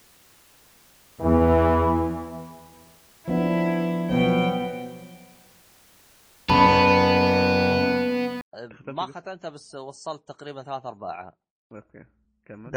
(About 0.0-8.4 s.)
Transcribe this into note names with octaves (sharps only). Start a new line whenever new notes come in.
E2 E3
F3 B3 D4 E4
B2 F3 F#3 B3 G5
F#2 C#3 B3 A5 B5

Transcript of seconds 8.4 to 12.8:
آه، ما؟ ختمتها بس وصلت تقريبا ثلاث أرباعها. okay كمل.